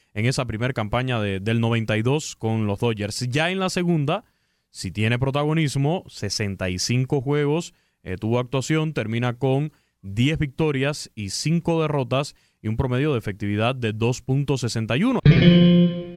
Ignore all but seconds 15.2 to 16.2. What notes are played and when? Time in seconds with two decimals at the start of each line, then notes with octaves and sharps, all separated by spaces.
15.26 D3
15.31 E3
15.36 B2
15.42 F3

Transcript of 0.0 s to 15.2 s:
en esa primera campaña de, del 92 con los Dodgers. Ya en la segunda, si tiene protagonismo, 65 juegos, eh, tuvo actuación, termina con 10 victorias y 5 derrotas y un promedio de efectividad de 2.61.